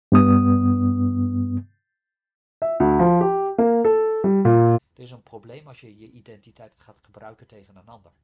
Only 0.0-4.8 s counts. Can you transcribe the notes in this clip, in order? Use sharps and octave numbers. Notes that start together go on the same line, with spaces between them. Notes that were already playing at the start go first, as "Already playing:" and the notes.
G2 B3 D#6
E5
D2
F3
G4
A#3
A4
G3
A#2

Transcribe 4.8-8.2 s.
Er is een probleem als je je identiteit gaat gebruiken tegen een ander.